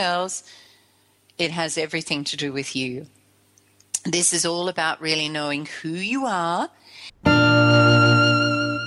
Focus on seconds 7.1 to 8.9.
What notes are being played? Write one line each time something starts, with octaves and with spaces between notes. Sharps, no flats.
A#2 D4 F6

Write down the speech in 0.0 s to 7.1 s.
else. It has everything to do with you. This is all about really knowing who you are